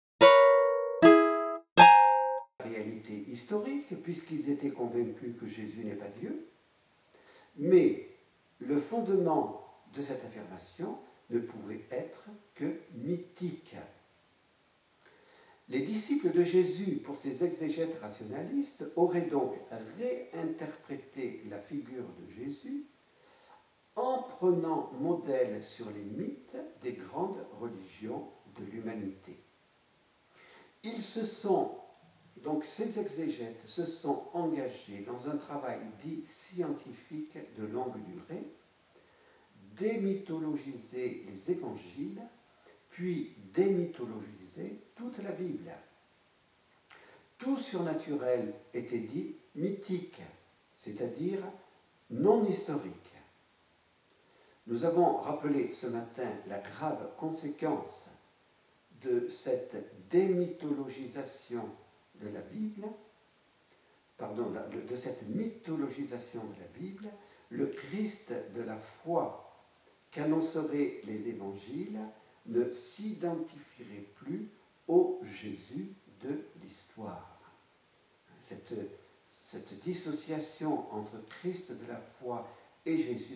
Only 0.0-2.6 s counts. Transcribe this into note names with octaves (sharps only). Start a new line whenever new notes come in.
A#4 B4 C#5
E4 G#4
C5 G#5 A#5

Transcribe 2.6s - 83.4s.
réalité historique, puisqu'ils étaient convaincus que Jésus n'est pas Dieu, mais le fondement de cette affirmation ne pouvait être que mythique. Les disciples de Jésus, pour ces exégètes rationalistes, auraient donc réinterprété la figure de Jésus en prenant modèle sur les mythes des grandes religions de l'humanité. Ils se sont, donc ces exégètes se sont engagés dans un travail dit scientifique de longue durée, démythologiser les évangiles puis démythologiser toute la Bible. Tout surnaturel était dit mythique, c'est-à-dire non historique. Nous avons rappelé ce matin la grave conséquence de cette démythologisation de la Bible, pardon, de cette mythologisation de la Bible, le Christ de la foi qu'annonceraient les évangiles ne s'identifierait plus au Jésus de l'histoire. Cette, cette dissociation entre Christ de la foi et Jésus